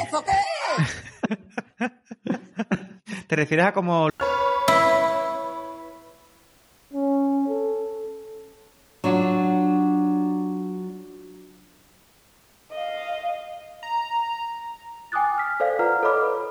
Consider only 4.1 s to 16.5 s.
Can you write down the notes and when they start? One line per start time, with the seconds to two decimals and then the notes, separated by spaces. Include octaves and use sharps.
4.20 B4 C#5 F6
4.68 E4
6.93 C#4
7.48 A4
9.04 F#3 D4 F4 F#4
12.72 D#5 F5
13.83 A#5
15.12 G5 G#5 D6 D#6 F#6 A6
15.38 F6 B6
15.60 A4 C5 D5 F5
15.79 F4 B4 D5 F#5 A#5 F6
16.03 A4 C#5 D#5 B5 D6 F6
16.22 B4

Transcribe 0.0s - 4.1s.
¿Eso qué es? ¿Te refieres a como